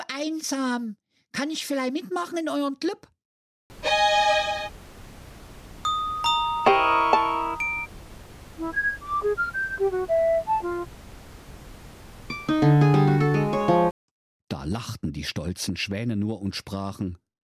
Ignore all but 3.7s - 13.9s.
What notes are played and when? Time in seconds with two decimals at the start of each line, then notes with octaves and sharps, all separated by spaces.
3.84 D#5 G#5
5.85 D#6
6.24 A#5 D#6
6.66 E4 G4 A#4 C5 D#5 G5 C#6
7.13 A5
7.60 D7
8.58 E4
8.73 G#6
9.02 D6
9.24 G#4
9.37 F6
9.54 G6
9.78 G4
9.91 F#4
10.09 E5
10.47 A5
10.62 F4
12.30 D6
12.48 D#4
12.62 D3
12.81 G#4
12.94 G3
13.07 F#4
13.20 A4
13.34 G#3
13.53 C#5
13.68 F3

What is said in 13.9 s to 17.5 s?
Da lachten die stolzen Schwäne nur und sprachen